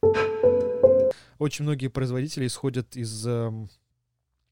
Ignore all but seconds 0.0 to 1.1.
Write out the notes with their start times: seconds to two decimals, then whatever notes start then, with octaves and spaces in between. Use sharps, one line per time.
0.03 A4
0.43 B4
0.83 C5